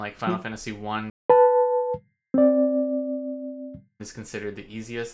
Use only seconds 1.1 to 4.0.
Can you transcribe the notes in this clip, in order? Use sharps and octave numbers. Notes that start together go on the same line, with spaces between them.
B4 A5
C4 D5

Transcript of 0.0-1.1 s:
like Final Hmm. Fantasy One